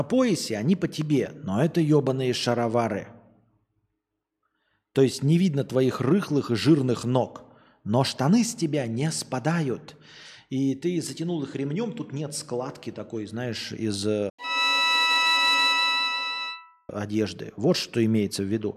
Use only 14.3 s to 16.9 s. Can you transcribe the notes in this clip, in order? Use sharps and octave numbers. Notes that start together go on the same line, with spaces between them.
B5 E6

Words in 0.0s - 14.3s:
поясе они по тебе, но это ебаные шаровары– то есть не видно твоих рыхлых и жирных ног. Но штаны с тебя не спадают. и ты затянул их ремнем, тут нет складки такой, знаешь, из э,